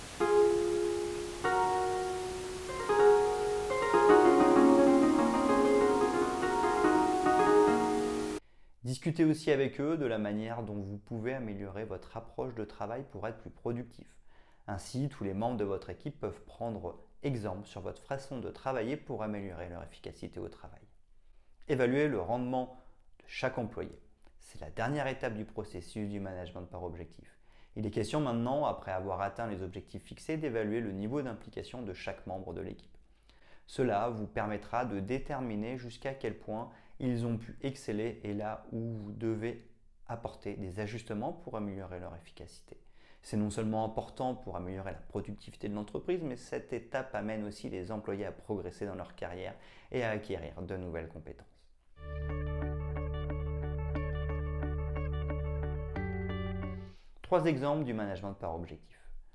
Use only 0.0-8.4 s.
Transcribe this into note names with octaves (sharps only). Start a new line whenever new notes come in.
F4 G#4
F#4 A#4
C5
A#4
G#4
F#4 A#4
C5
A#4
F4 G#4
D#4 F#4
C#4 F4
C4 D#4
C4
A#3 C#4
C#4
C4
C4 D#4
A#3 C#4
C4 D#4
G#4 C5
G#4 C5
F#4 A#4
F4 G#4
F4
D#4 F#4
F#4 A#4
F4 G#4
F4
D#4 F#4
D#4 F#4
G#4
D#4 F#4
A#3